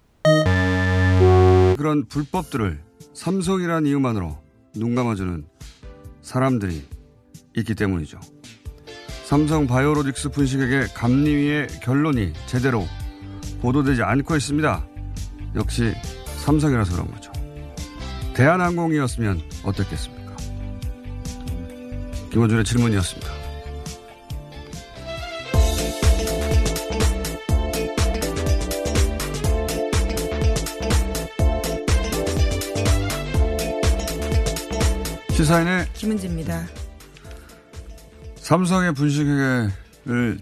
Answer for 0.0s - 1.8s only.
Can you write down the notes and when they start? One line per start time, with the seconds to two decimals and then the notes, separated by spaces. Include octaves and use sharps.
0.25 D#3 D#5
0.46 F#2 A6
1.20 F#4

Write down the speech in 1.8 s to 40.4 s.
그런 불법들을 삼성이라는 이유만으로 눈 감아주는 사람들이 있기 때문이죠. 삼성 바이오로직스 분식에게 감리위의 결론이 제대로 보도되지 않고 있습니다. 역시 삼성이라서 그런 거죠. 대한항공이었으면 어떻겠습니까? 김원준의 질문이었습니다. 시사인의 김은지입니다. 삼성의 분식회계를